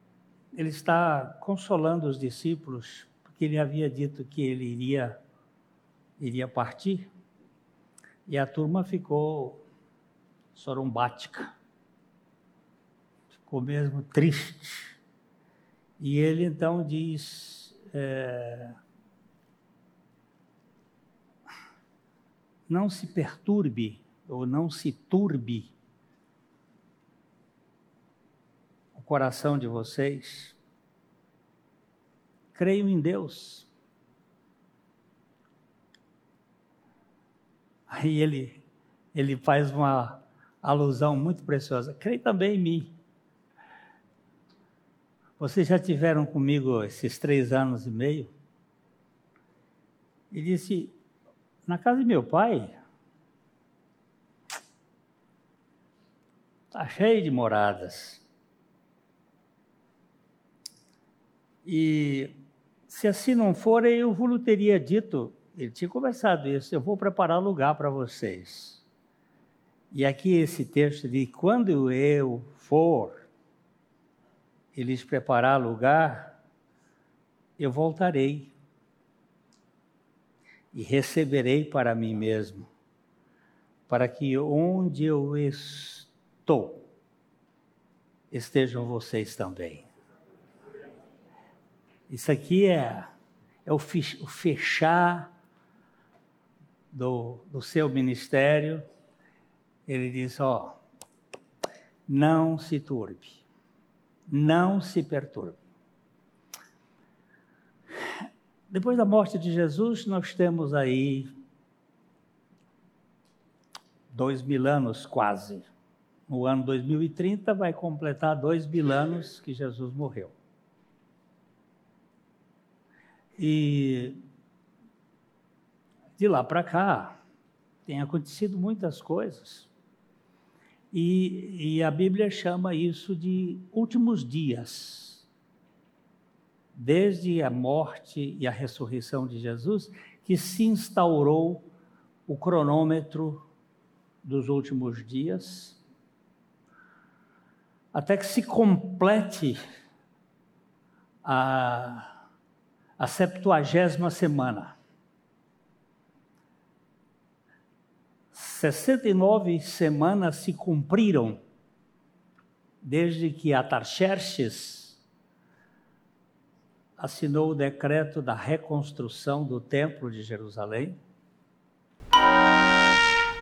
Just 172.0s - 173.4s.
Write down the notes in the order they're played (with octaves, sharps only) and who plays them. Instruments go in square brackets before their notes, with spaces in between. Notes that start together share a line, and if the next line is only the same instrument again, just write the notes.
[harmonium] F#3 C4 D#4 [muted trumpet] A#4 [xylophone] B5